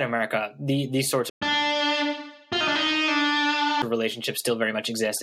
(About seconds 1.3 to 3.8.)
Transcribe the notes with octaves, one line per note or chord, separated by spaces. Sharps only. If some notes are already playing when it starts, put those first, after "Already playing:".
D4
F4
D#4
D4
D#4
D4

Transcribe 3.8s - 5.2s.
of relationships still very much exist.